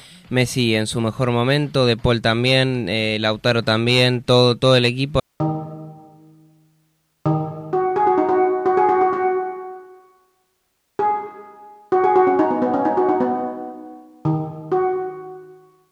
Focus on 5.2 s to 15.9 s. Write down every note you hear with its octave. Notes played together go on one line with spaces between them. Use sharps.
D#3
D#3
F#4
G#4
F#4
D#4
F#4
F#4
G#4
F#4
F#4
F#4
G#4
F#4
G#4
F#4
C#4
D#4
B3
B3
C#4
D#4
F#4
D#4
B3
D#3
F#4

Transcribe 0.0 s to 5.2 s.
Messi en su mejor momento, De Paul también, eh, Lautaro también, todo, todo el equipo,